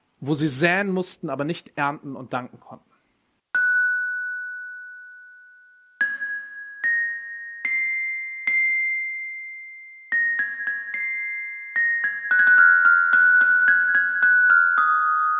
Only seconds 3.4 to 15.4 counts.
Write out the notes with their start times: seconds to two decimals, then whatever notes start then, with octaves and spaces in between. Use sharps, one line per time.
3.55 F#6
6.01 G#6
6.84 A#6
7.65 C7
8.47 C7
10.12 A#6
10.39 G#6
10.67 G#6
10.94 C7
11.76 A#6
12.04 G#6
12.31 F#6
12.39 G#6
12.47 F#6
12.58 F6
12.85 F6
13.13 F#6
13.41 F#6
13.68 G#6
13.95 G#6
14.23 F#6
14.50 F6
14.78 D#6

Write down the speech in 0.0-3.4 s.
wo sie säen mussten, aber nicht ernten und danken konnten.